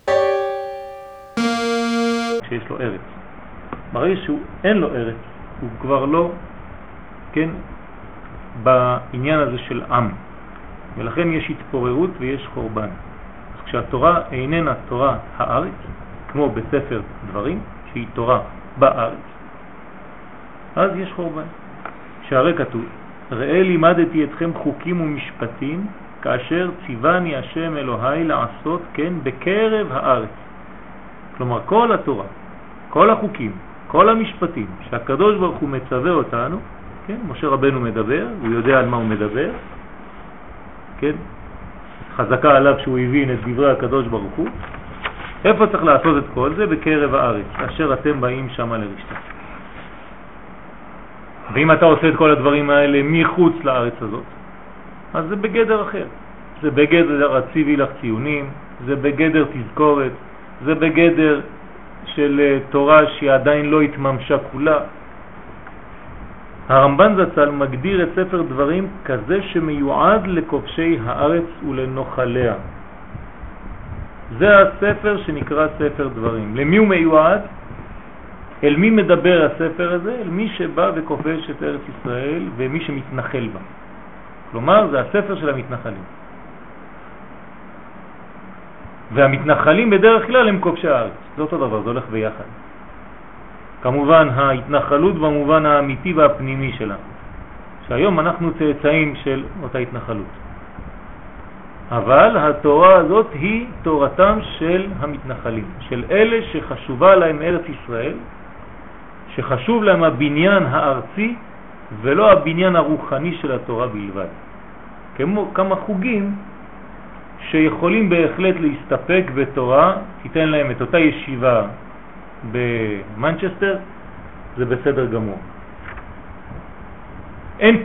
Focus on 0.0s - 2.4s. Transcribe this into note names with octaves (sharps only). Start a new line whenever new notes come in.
G4 C#5 D5
A#3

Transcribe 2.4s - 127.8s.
כשיש לו ארץ. ברגע שהוא אין לו ארץ, הוא כבר לא, כן, בעניין הזה של עם. ולכן יש התפוררות ויש חורבן. כשהתורה איננה תורה הארץ, כמו בספר דברים, שהיא תורה בארץ, אז יש חורבן. שהרי כתוב, ראה לימדתי אתכם חוקים ומשפטים כאשר ציווני השם אלוהי לעשות כן בקרב הארץ. כלומר, כל התורה, כל החוקים, כל המשפטים שהקדוש ברוך הוא מצווה אותנו, כן, משה רבנו מדבר, הוא יודע על מה הוא מדבר, כן, חזקה עליו שהוא הבין את דברי הקדוש ברוך הוא, איפה צריך לעשות את כל זה? בקרב הארץ, אשר אתם באים שם לרשתה. ואם אתה עושה את כל הדברים האלה מחוץ לארץ הזאת, אז זה בגדר אחר. זה בגדר הציבי לך ציונים, זה בגדר תזכורת, זה בגדר של אה, תורה שהיא עדיין לא התממשה כולה. הרמב"ן זצ"ל מגדיר את ספר דברים כזה שמיועד לכובשי הארץ ולנוחליה. זה הספר שנקרא ספר דברים. למי הוא מיועד? אל מי מדבר הספר הזה? אל מי שבא וכובש את ארץ ישראל ומי שמתנחל בה. כלומר, זה הספר של המתנחלים. והמתנחלים בדרך כלל הם כובשי הארץ. זה אותו דבר, זה הולך ביחד. כמובן ההתנחלות במובן האמיתי והפנימי שלה, שהיום אנחנו צאצאים של אותה התנחלות. אבל התורה הזאת היא תורתם של המתנחלים, של אלה שחשובה להם ארץ ישראל, שחשוב להם הבניין הארצי ולא הבניין הרוחני של התורה בלבד. כמו כמה חוגים שיכולים בהחלט להסתפק בתורה, תיתן להם את אותה ישיבה במנצ'סטר, זה בסדר גמור. אין